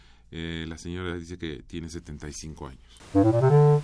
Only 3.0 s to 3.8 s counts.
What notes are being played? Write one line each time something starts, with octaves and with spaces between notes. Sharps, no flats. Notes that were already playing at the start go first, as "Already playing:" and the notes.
G2
A2
A#2
C3
D3